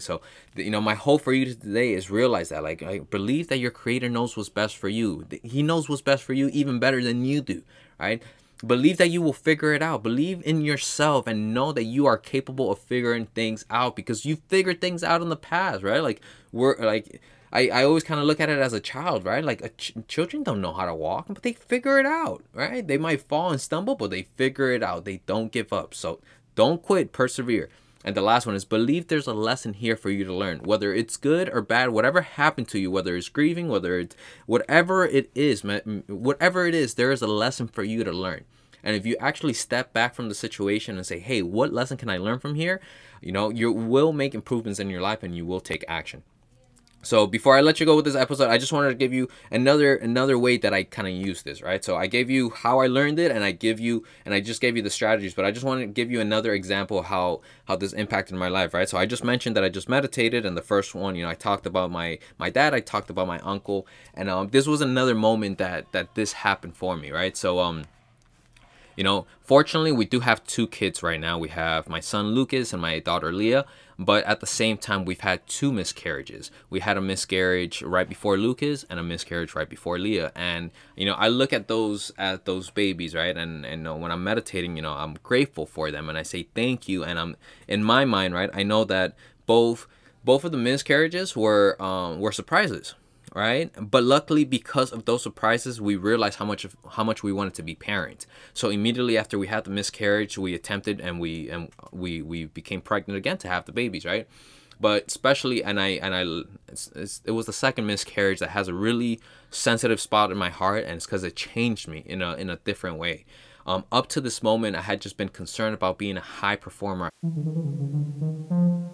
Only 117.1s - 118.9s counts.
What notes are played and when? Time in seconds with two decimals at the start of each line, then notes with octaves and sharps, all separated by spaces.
117.23 E3
117.36 D3
117.45 D#3
117.55 E3
117.64 C#3
117.79 C#3
117.93 D3
118.21 D#3
118.50 F3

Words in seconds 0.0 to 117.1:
So, you know, my hope for you today is realize that, like, I believe that your Creator knows what's best for you. He knows what's best for you even better than you do, right? Believe that you will figure it out. Believe in yourself and know that you are capable of figuring things out because you figured things out in the past, right? Like we're like I, I always kind of look at it as a child, right? Like ch- children don't know how to walk, but they figure it out, right? They might fall and stumble, but they figure it out. They don't give up. So don't quit, persevere. And the last one is believe there's a lesson here for you to learn, whether it's good or bad, whatever happened to you, whether it's grieving, whether it's whatever it is, whatever it is, there is a lesson for you to learn. And if you actually step back from the situation and say, hey, what lesson can I learn from here? You know, you will make improvements in your life and you will take action. So before I let you go with this episode, I just wanted to give you another another way that I kind of use this, right? So I gave you how I learned it, and I give you and I just gave you the strategies, but I just want to give you another example how how this impacted my life, right? So I just mentioned that I just meditated, and the first one, you know, I talked about my my dad, I talked about my uncle, and um, this was another moment that that this happened for me, right? So um you know, fortunately, we do have two kids right now. We have my son Lucas and my daughter Leah, but at the same time, we've had two miscarriages. We had a miscarriage right before Lucas and a miscarriage right before Leah. And you know, I look at those at those babies, right? And and know, when I'm meditating, you know, I'm grateful for them and I say thank you. And I'm in my mind, right? I know that both both of the miscarriages were um, were surprises right? But luckily because of those surprises we realized how much of how much we wanted to be parents. So immediately after we had the miscarriage we attempted and we and we we became pregnant again to have the babies right? But especially and i and i it's, it's, it was the second miscarriage that has a really sensitive spot in my heart and it's because it changed me in a in a different way. Um, up to this moment i had just been concerned about being a high performer